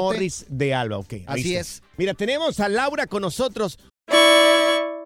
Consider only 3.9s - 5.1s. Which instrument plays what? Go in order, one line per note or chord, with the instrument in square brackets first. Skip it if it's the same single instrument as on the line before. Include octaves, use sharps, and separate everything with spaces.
[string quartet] E4 D5 C#6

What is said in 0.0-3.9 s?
Morris de Alba, ok. Así es. Mira, tenemos a Laura con nosotros.